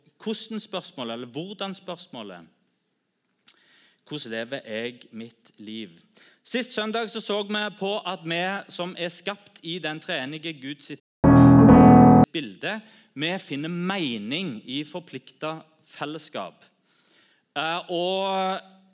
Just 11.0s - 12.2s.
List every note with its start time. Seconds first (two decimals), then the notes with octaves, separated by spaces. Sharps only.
11.24 E1 C#4
11.58 A3
11.69 E1 B3